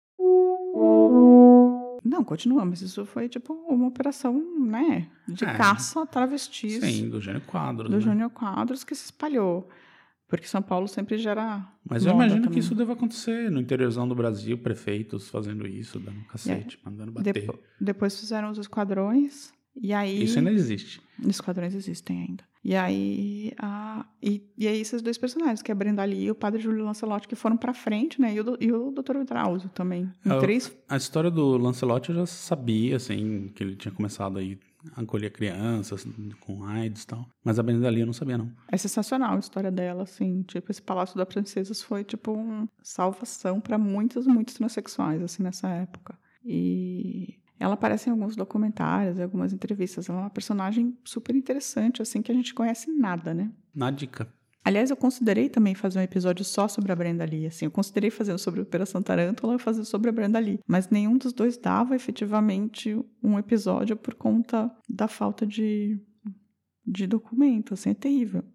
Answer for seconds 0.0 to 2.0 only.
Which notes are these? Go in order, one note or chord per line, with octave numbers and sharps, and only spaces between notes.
F#4
A3 E4
B3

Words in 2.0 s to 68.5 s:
Não, continua, mas isso foi, tipo, uma operação, né, de é, caça a travestis. Sim, do Jânio Quadros, Do né? Jânio Quadros que se espalhou. Porque São Paulo sempre gera. Mas eu imagino também. que isso deva acontecer no interiorzão do Brasil, prefeitos fazendo isso, dando cacete, é. mandando bater. Depo depois fizeram os esquadrões, e aí. Isso ainda existe. Os esquadrões existem ainda. E aí. A, e, e aí, esses dois personagens, que é a Brenda Lee e o padre Júlio Lancelotti, que foram pra frente, né? E o, e o Dr. Drauzio também. A, três... a história do Lancelotti eu já sabia, assim, que ele tinha começado aí acolher crianças com AIDS e tal. Mas a Brenda Lee eu não sabia, não. É sensacional a história dela, assim. Tipo, esse Palácio da Princesas foi, tipo, uma salvação para muitos, muitos transexuais, assim, nessa época. E ela aparece em alguns documentários, em algumas entrevistas. Ela é uma personagem super interessante, assim, que a gente conhece nada, né? Na dica. Aliás, eu considerei também fazer um episódio só sobre a Brenda Lee. Assim, eu considerei fazer sobre a Operação Tarântula e fazer sobre a Brenda Lee. Mas nenhum dos dois dava efetivamente um episódio por conta da falta de, de documento. Assim, é terrível.